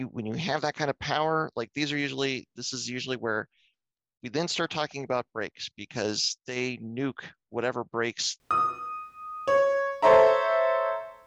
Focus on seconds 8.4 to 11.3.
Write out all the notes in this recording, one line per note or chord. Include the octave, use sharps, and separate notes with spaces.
D#6
C#5
A4 C5 C#5 E5 A#5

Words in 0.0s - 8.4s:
you when you have that kind of power like these are usually this is usually where we then start talking about brakes because they nuke whatever brakes